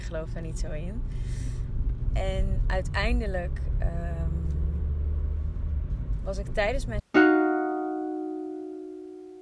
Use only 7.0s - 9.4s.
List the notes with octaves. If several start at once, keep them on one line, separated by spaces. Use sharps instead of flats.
D#4 F#4 F5 F#5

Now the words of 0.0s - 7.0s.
geloof daar niet zo in. En uiteindelijk ehm, was ik tijdens mijn